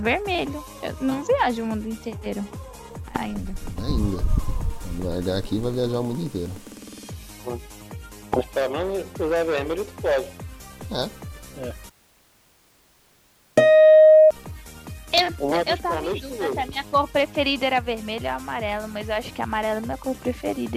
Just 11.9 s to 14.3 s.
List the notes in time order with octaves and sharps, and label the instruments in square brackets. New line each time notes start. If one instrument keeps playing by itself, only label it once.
[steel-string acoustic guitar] D#5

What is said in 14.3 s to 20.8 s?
Eu, Uma eu tava em dúvida eu. se a minha cor preferida era vermelho ou amarelo, mas eu acho que amarelo é minha cor preferida